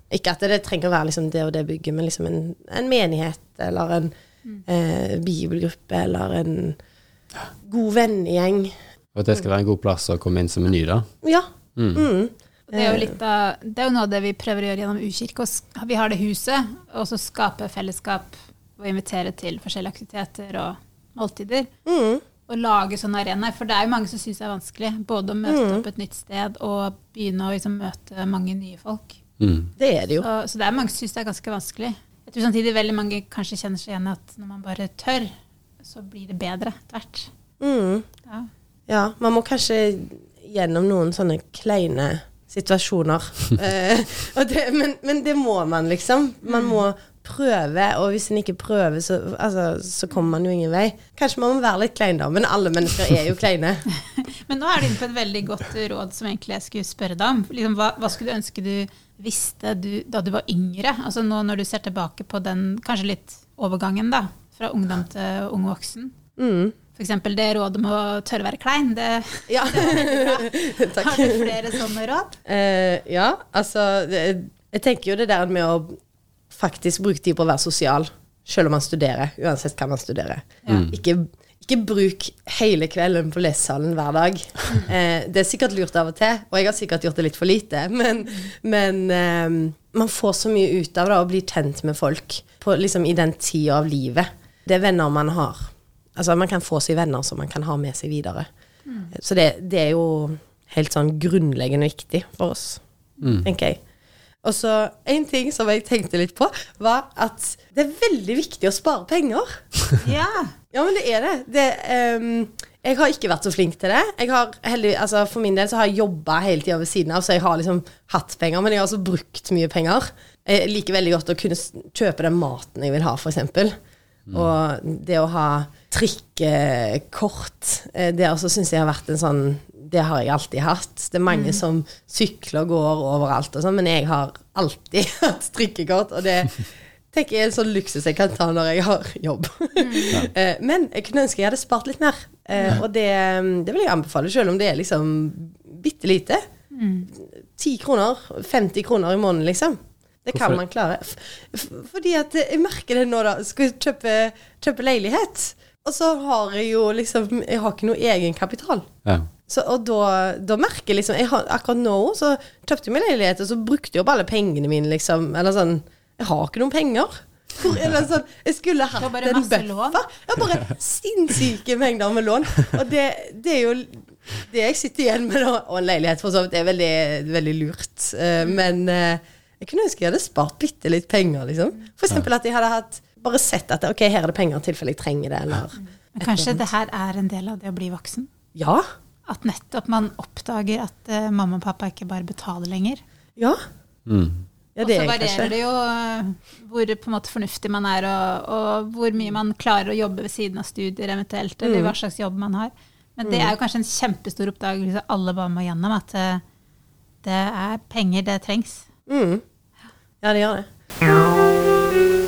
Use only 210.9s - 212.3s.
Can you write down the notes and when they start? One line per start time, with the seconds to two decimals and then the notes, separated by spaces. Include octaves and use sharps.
211.01 E3
211.06 D#3 G4
211.16 E3
211.25 F3
211.35 G4
211.63 G4
211.91 F#3 F#4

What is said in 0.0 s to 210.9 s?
Ikke at det trenger å være liksom det og det bygget, men liksom en, en menighet eller en eh, bibelgruppe eller en god vennegjeng. Og at det skal være en god plass å komme inn som en ny, da. Ja. Mm. Mm. Det er, jo litt av, det er jo noe av det vi prøver å gjøre gjennom U-kirke. Vi har det huset, og så skape fellesskap og invitere til forskjellige aktiviteter og måltider. Mm. Og lage sånne arenaer. For det er jo mange som syns det er vanskelig. Både å møte opp et nytt sted og begynne å liksom møte mange nye folk. Mm. Det er det jo. Så, så det er mange som syns det er ganske vanskelig. Jeg tror samtidig veldig mange kanskje kjenner seg igjen i at når man bare tør, så blir det bedre etter hvert. Mm. Ja. Ja, man må kanskje gjennom noen sånne kleine situasjoner. eh, og det, men, men det må man, liksom. Man må prøve, og hvis en ikke prøver, så, altså, så kommer man jo ingen vei. Kanskje man må være litt klein, da, men alle mennesker er jo kleine. Men nå er du inne på et veldig godt råd som egentlig jeg skulle spørre deg om. Liksom, hva, hva skulle du ønske du visste du, da du var yngre? Altså nå når du ser tilbake på den kanskje litt overgangen da, fra ungdom til ung voksen. Mm. For eksempel det rådet med å tørre å være klein. Det, Ja. Takk. har du flere sånne råd? Uh, ja, altså det, Jeg tenker jo det der med å faktisk bruke tid på å være sosial, selv om man studerer, uansett hva man studerer. Ja. Ikke, ikke bruk hele kvelden på lesesalen hver dag. Uh, det er sikkert lurt av og til, og jeg har sikkert gjort det litt for lite, men, men uh, man får så mye ut av det å bli kjent med folk på, liksom, i den tida av livet. Det er venner man har. Altså, man kan få seg venner som man kan ha med seg videre. Så det, det er jo helt sånn grunnleggende viktig for oss, tenker jeg. Og så en ting som jeg tenkte litt på, var at det er veldig viktig å spare penger. Ja. Ja, men det er det. det um, jeg har ikke vært så flink til det. Jeg har heldig, altså For min del så har jeg jobba hele tida ved siden av, så jeg har liksom hatt penger, men jeg har også brukt mye penger. Jeg liker veldig godt å kunne kjøpe den maten jeg vil ha, f.eks. Og det å ha trikkekort, eh, det også syns jeg har vært en sånn Det har jeg alltid hatt. Det er mange som sykler og går overalt og sånn, men jeg har alltid hatt trikkekort, og det tenker jeg er en sånn luksus jeg kan ta når jeg har jobb. Eh, Men jeg kunne ønske jeg hadde spart litt mer, Eh, og det, det vil jeg anbefale, selv om det er liksom bitte lite. 10 kroner, 50 kroner i måneden, liksom. Det kan Hvorfor? man klare. Fordi at jeg merker det nå, da. Skal jeg kjøpe, kjøpe leilighet. Og så har jeg jo liksom Jeg har ikke noe egenkapital. Ja. Så, og da, da merker jeg liksom jeg har, Akkurat nå så kjøpte jeg meg leilighet, og så brukte jeg opp alle pengene mine, liksom. Eller sånn Jeg har ikke noen penger. Hvor, eller sånn, jeg skulle hatt en buffer. Jeg har bare sinnssyke mengder med lån. Og det, det er jo det jeg sitter igjen med da. Og en leilighet, for så vidt, er veldig, veldig lurt. Eh, men eh, jeg kunne ønske jeg hadde spart bitte litt penger, liksom. Eksempel at jeg hadde hatt bare sett at ok, her er det penger i tilfelle jeg trenger det, eller Men kanskje det her er en del av det å bli voksen? Ja. At nettopp man oppdager at uh, mamma og pappa ikke bare betaler lenger. Ja. Mm. ja og så er varierer kanskje det jo eh, hvor på en måte fornuftig man er, og, og hvor mye man klarer å jobbe ved siden av studier eventuelt, eller Mm. hva slags jobb man har. Men det er jo kanskje en kjempestor oppdagelse alle bare må gjennom, at eh, det er penger, det trengs. Mm. Ja, det gjør det.